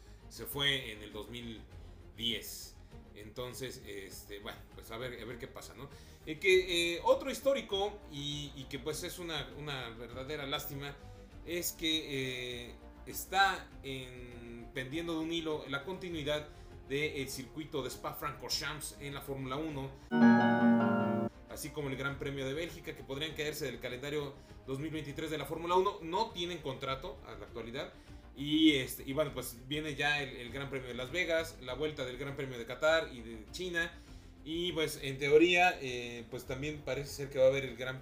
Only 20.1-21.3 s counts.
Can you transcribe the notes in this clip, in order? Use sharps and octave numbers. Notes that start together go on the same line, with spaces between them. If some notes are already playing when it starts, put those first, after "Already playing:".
Already playing: D#3 F#3 A#3 F#5
A#2 G#5
A#2 F#5
A#2
G#2 F5
F3